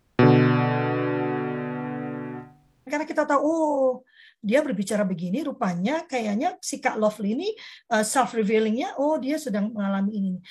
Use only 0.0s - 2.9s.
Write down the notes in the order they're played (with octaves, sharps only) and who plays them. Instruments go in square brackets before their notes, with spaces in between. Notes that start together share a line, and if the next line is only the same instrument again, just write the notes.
[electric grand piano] B2 D3